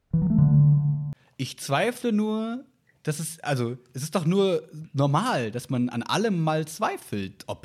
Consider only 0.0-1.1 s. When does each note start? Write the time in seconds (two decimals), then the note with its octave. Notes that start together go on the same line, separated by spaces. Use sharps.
0.13 E3
0.22 F#3
0.30 A3
0.38 D3